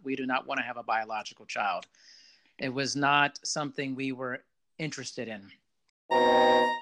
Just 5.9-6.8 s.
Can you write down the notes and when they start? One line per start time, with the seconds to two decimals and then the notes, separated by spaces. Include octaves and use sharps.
6.11 B2 D#3 C4 A#5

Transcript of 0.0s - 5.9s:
We do not want to have a biological child. It was not something we were interested in,